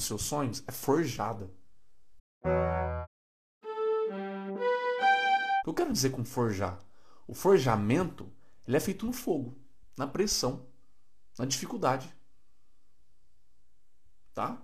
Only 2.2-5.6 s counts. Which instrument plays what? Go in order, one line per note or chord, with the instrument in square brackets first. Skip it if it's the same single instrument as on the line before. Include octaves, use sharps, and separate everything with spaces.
[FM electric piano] E2 [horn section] B2 [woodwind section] F#3
[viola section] A4
G3
B4
G5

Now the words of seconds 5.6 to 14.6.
que eu quero dizer com forjar? O forjamento ele é feito no fogo, na pressão, na dificuldade. Tá?